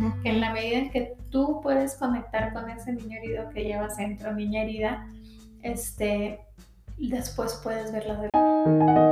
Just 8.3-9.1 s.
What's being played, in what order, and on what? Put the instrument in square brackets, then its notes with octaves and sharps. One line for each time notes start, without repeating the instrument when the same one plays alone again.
[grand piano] D#4 G#5
D#3
G#5
F#5
D#3 D#5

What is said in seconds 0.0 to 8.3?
Que en la medida en que tú puedes conectar con ese niño herido que llevas dentro, niña herida, este, después puedes ver